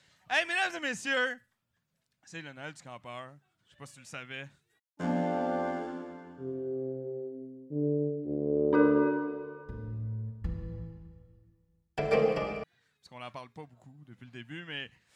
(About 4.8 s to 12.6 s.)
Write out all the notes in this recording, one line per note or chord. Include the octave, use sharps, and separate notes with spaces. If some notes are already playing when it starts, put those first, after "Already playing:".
F2 F3 B3 D4 G4 C5 F5
C3
D3
D2
D4 F#4 A#4
A2
E3
G#2 D3 E4
D3 D#3 F3 G#3 A3 C4
G#3 D4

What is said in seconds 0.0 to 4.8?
Hey, mesdames et messieurs! C'est le du campeur. Je sais pas si tu le savais,